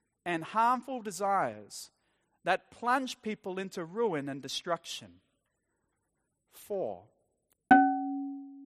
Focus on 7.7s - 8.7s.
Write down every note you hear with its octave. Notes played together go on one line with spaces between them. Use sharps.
C#4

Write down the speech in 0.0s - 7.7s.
and harmful desires that plunge people into ruin and destruction. For